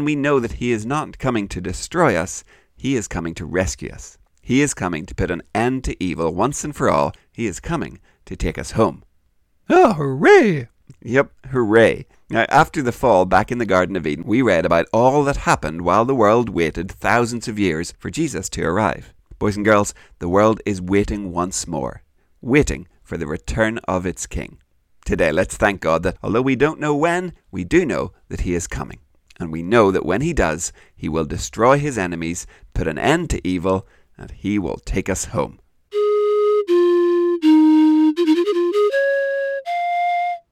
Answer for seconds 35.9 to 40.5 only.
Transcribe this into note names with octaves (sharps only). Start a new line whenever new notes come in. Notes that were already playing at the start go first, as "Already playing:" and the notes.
G#4
F4
D#4
F4
D#4
F4
G#4
F4
G#4
C#5
F5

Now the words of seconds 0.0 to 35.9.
we know that he is not coming to destroy us, he is coming to rescue us. He is coming to put an end to evil once and for all. He is coming to take us home. Oh, hooray! Yep, hooray. Now, after the fall back in the Garden of Eden, we read about all that happened while the world waited thousands of years for Jesus to arrive. Boys and girls, the world is waiting once more, waiting for the return of its King. Today, let's thank God that although we don't know when, we do know that He is coming. And we know that when He does, He will destroy His enemies, put an end to evil, and He will take us home.